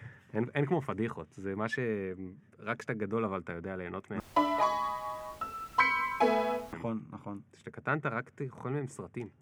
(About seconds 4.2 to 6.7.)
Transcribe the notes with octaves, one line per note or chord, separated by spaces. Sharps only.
D4 E5 B5
D#5 G#5 B5 C#6
E6
B5 C6 E6 G6 B6 C#7
A3 B3 E5 G#5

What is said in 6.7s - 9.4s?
נכון, נכון, כשאתה קטן אתה רק תאכל מהם סרטים.